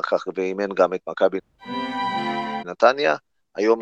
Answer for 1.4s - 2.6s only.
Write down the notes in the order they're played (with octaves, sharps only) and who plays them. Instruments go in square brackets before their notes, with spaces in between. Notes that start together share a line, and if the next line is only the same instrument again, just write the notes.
[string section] C3 G3 B3 [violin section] G5 B5
[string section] D3 A3 C4 F4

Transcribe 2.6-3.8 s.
נתניה. היום